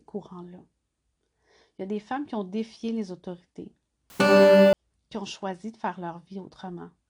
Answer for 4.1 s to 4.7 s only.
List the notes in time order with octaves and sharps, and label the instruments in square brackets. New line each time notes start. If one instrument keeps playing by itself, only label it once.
[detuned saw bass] G3 [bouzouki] D4